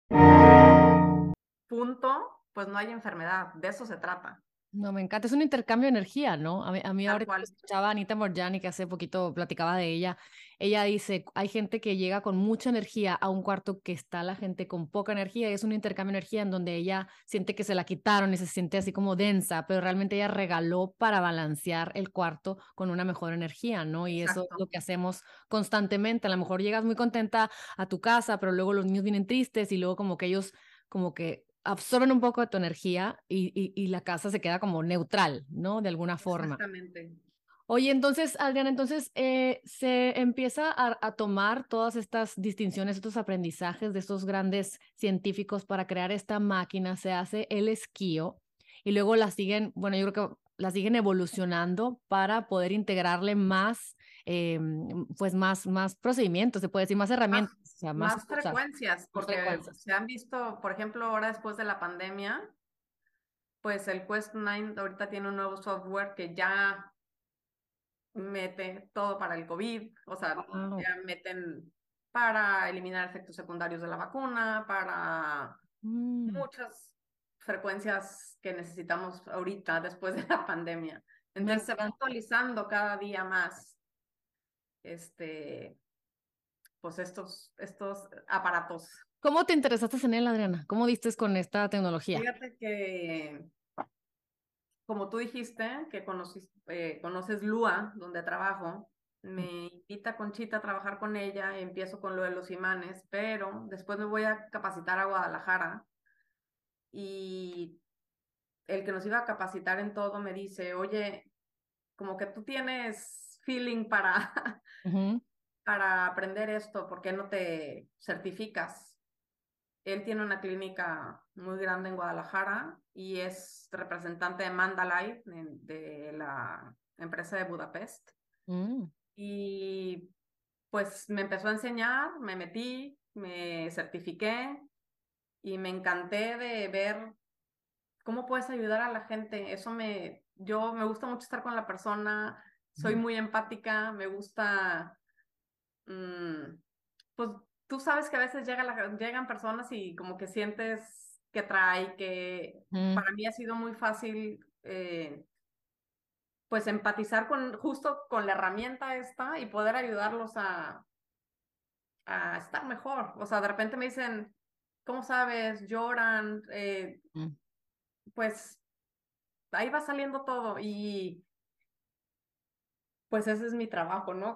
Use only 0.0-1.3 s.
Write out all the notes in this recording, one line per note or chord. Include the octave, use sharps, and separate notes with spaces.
F2 D3 A#4 D#5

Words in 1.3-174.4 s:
punto, pues no hay enfermedad. De eso se trata. No, me encanta, es un intercambio de energía, ¿no? A mí, a mí ahora escuchaba a Anita Morjani, que hace poquito platicaba de ella, ella dice, hay gente que llega con mucha energía a un cuarto que está la gente con poca energía, y es un intercambio de energía en donde ella siente que se la quitaron y se siente así como densa, pero realmente ella regaló para balancear el cuarto con una mejor energía, ¿no? Y eso es lo que hacemos constantemente, a lo mejor llegas muy contenta a tu casa, pero luego los niños vienen tristes y luego como que ellos como que absorben un poco de tu energía y, y, la casa se queda como neutral, ¿no? De alguna forma. Exactamente. Oye, entonces, Adriana, entonces eh, se empieza a, tomar todas estas distinciones, estos aprendizajes de estos grandes científicos para crear esta máquina, se hace el esquío y luego la siguen, bueno, yo creo que la siguen evolucionando para poder integrarle más eh, pues más, más procedimientos, se puede decir, más herramientas. Más, o sea, más, frecuencias, porque se han visto, por ejemplo, ahora después de la pandemia, pues el Quest 9 ahorita tiene un nuevo software que ya mete todo para el COVID, o sea, ya meten para eliminar efectos secundarios de la vacuna, para Mm. muchas frecuencias que necesitamos ahorita después de la pandemia. Entonces se va actualizando cada día más este, pues estos, estos aparatos. ¿Cómo te interesaste en él, Adriana? ¿Cómo diste con esta tecnología? Fíjate que, como tú dijiste, que conoces, eh, conoces Lua, donde trabajo, me invita Conchita a trabajar con ella, empiezo con lo de los imanes, pero después me voy a capacitar a Guadalajara y el que nos iba a capacitar en todo me dice, oye, como que tú tienes feeling para, para aprender esto, ¿por qué no te certificas? Él tiene una clínica muy grande en Guadalajara y es representante de Mandalay, de, la empresa de Budapest. Mm. Y pues me empezó a enseñar, me metí, me certifiqué y me encanté de ver cómo puedes ayudar a la gente. Eso me, yo me gusta mucho estar con la persona, soy muy empática, me gusta, mm, pues tú sabes que a veces llega llegan personas y como que sientes que trae, que para mí ha sido muy fácil. Eh, pues empatizar con justo con la herramienta esta y poder ayudarlos a, a estar mejor. O sea, de repente me dicen, ¿cómo sabes? Lloran, eh, mm. pues ahí va saliendo todo y pues ese es mi trabajo, ¿no?